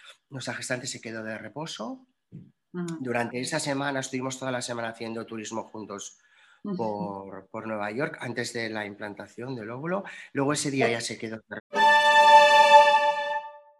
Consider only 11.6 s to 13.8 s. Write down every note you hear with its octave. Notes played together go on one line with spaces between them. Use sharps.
D5 A5